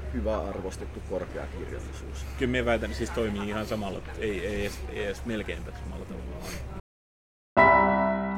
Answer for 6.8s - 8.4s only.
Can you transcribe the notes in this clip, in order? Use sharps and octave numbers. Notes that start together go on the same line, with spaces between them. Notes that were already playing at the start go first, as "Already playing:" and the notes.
C2 E5 B5 B6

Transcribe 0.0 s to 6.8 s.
hyvä arvostettu korkeakirjallisuus. Kyllä minä väitän, että siis toimii ihan samalla, ei, ei, edes, ei edes melkeinpä samalla tavalla.